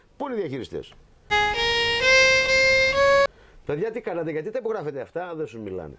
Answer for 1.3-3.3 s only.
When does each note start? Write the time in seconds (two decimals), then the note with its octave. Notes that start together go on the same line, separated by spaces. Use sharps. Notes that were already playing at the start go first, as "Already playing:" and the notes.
Already playing: G#4
1.55 A#4
2.02 C5
2.48 C5
2.94 C#5